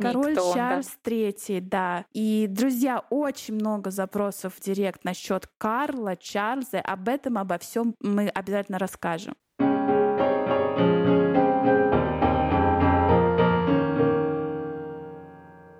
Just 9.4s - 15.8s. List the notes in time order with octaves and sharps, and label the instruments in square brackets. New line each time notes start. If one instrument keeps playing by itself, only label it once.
[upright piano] C#3 G#3 C#4 G4
C#3 G#3 C#4 G4
G3 C4 D#4 G#4 C#5
G3 C4 D#4 G#4 C#5
F3 G#3 C#4 G#4
F3 G#3 C#4 G#4
C#3 G#3 C4 G4 C5
C#3 G#3 C4 G4 C5
D#2 D#3 G3 C4 D#4
D#2 D#3 G3 C4 D#4
F2 C#3 G#3 C4 G4
F2 C#3 G#3 C4 G4
F3 A#3 F4 A#4 D#5
F3 A#3 F4 A#4 D#5
D#3 A#3 C#4
D#3 A#3 C#4